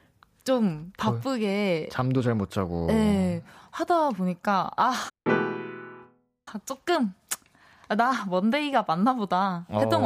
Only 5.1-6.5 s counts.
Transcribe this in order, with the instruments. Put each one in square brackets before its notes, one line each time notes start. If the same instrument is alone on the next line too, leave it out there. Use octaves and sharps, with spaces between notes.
[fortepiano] B2 E3 G#3 A3 G4 B4